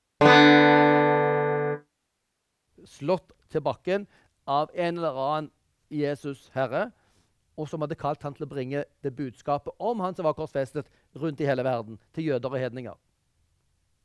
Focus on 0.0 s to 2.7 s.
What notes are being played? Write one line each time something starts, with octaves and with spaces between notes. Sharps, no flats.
D3 B3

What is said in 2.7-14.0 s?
slått til bakken av en eller annen Jesus Herre, og som hadde kalt han til å bringe det budskapet om han som var korsfestet, rundt i hele verden, til jøder og hedninger.